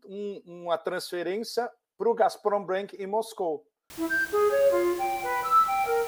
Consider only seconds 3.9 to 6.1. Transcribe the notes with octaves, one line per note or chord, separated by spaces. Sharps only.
E4
G6
G#4
C#5
F4
G5
B4
E6
G5
A#4